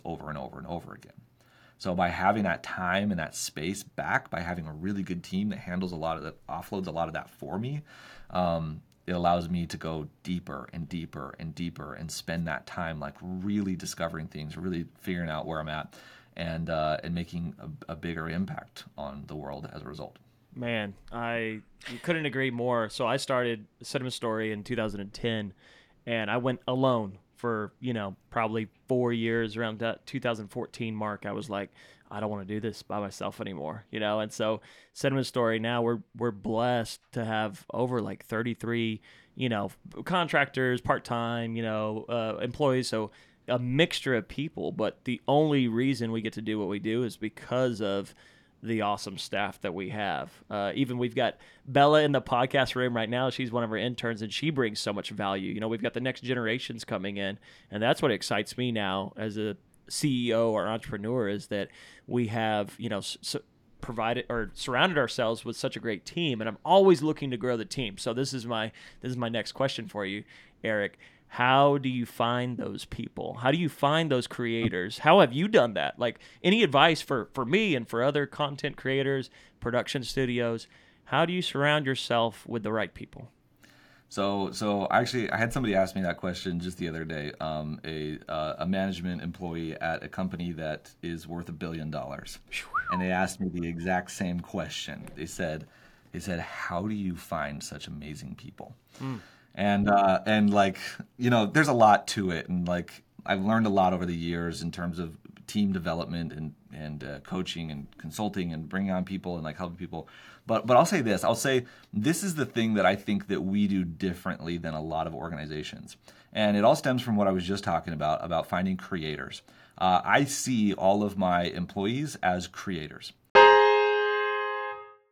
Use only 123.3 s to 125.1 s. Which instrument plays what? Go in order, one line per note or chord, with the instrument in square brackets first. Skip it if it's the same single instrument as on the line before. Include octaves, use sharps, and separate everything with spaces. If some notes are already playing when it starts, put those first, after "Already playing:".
[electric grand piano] G#4 C5 A#5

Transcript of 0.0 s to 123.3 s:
over and over and over again? So by having that time and that space back, by having a really good team that handles a lot of that, offloads a lot of that for me, um, it allows me to go deeper and deeper and deeper and spend that time like really discovering things, really figuring out where I'm at, and uh, and making a, a bigger impact on the world as a result. Man, I couldn't agree more. So I started Cinema Story in 2010, and I went alone for you know probably four years. Around that 2014 mark, I was like, I don't want to do this by myself anymore, you know. And so Cinema Story now we're we're blessed to have over like 33, you know, contractors, part time, you know, uh, employees. So a mixture of people. But the only reason we get to do what we do is because of the awesome staff that we have. Uh, even we've got Bella in the podcast room right now. She's one of our interns, and she brings so much value. You know, we've got the next generations coming in, and that's what excites me now as a CEO or entrepreneur is that we have you know. Provided or surrounded ourselves with such a great team and I'm always looking to grow the team. So this is my this is my next question for you, Eric how do you find those people? How do you find those creators? How have you done that? Like any advice for for me and for other content creators production studios how do you surround yourself with the right people? So so actually i had somebody ask me that question just the other day. Um, a, uh, a management employee at a company that is worth a billion dollars. And they asked me the exact same question. They said they said how do you find such amazing people? Mm and uh, and like you know, there's a lot to it, and like I've learned a lot over the years in terms of team development and and uh, coaching and consulting and bringing on people and like helping people. But but I'll say this. I'll say this is the thing that I think that we do differently than a lot of organizations, and it all stems from what I was just talking about about finding creators. Uh, I see all of my employees as creators.